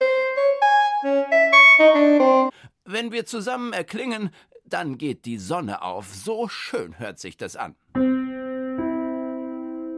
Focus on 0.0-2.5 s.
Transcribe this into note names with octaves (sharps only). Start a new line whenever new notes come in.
C5
C#5
G#5
C#4
E5
C#6
D#4
D4
C4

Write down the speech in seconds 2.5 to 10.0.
Wenn wir zusammen erklingen, dann geht die Sonne auf. So schön hört sich das an.